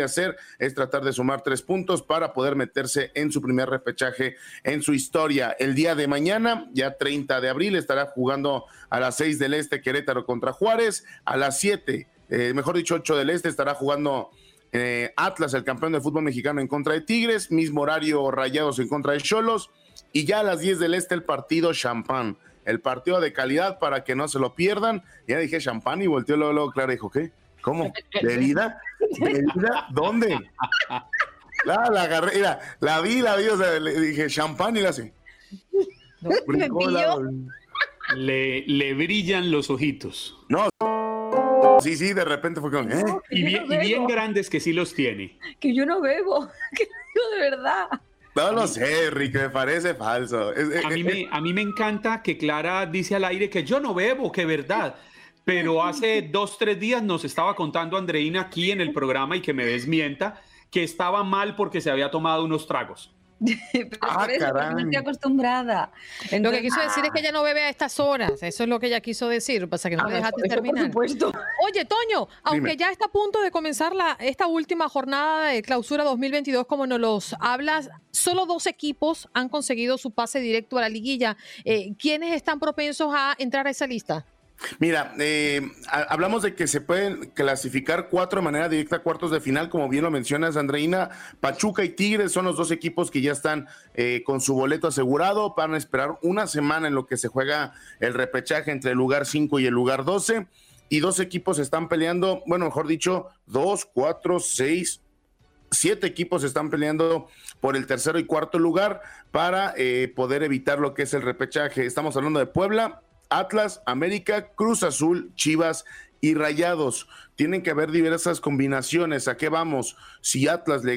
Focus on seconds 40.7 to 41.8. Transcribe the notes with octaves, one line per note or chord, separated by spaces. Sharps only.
A3 D#5
C4 C#4 C5
G#3 D5 F#5 G5